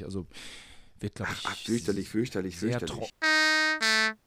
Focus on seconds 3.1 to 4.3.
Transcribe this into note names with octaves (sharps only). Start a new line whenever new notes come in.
D#4
A3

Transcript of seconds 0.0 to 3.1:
Also wird, glaube ich, Ach, fürchterlich, fürchterlich, sehr fürchterlich.